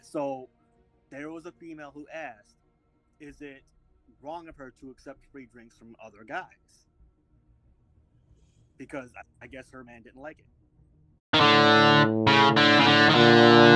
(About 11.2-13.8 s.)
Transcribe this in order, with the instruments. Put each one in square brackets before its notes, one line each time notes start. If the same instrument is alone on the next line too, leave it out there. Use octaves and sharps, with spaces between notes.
[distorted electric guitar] D#3
[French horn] A2 [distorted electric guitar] D3
[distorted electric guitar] C#3
D3
C#3
D3
D#3
[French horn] A#2 [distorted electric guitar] D3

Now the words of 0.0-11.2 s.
So there was a female who asked, "Is it wrong of her to accept free drinks from other guys?" Because I, guess her man didn't like it,